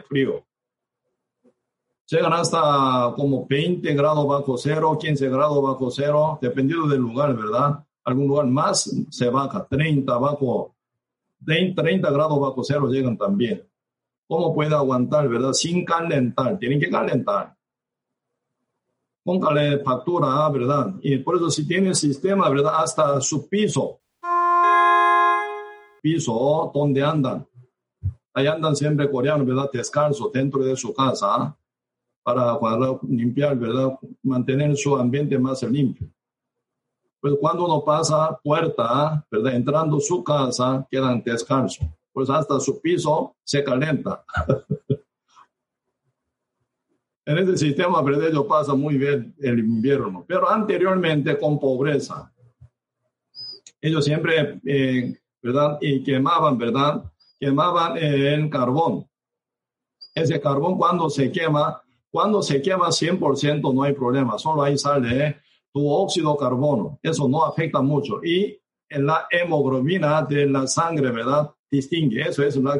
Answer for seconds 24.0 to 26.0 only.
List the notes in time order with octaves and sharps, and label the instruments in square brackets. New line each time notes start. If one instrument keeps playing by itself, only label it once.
[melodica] F4
[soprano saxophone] G#4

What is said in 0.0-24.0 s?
frío llegan hasta como 20 grados bajo cero, 15 grados bajo cero, dependiendo del lugar, ¿verdad? Algún lugar más se baja, 30 bajo, 30 grados bajo cero llegan también. ¿Cómo puede aguantar, verdad? Sin calentar, tienen que calentar. Póngale factura, ¿verdad? Y por eso si tiene sistema, ¿verdad? Hasta su piso,